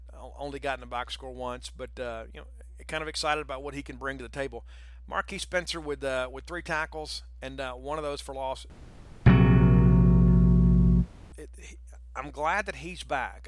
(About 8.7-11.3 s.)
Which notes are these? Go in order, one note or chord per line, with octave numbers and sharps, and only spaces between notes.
A#1 C3 F3 F#3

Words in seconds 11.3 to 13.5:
It, he, I'm glad that he's back.